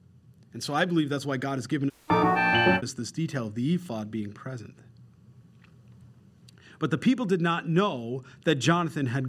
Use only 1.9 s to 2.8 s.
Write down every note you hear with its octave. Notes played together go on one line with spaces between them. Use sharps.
A#1 D#4 A4 D6
A#1 F#4
G5 A5
A#2 F#7
F#2 F#3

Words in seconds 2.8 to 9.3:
us this detail of the ephod being present. But the people did not know that Jonathan had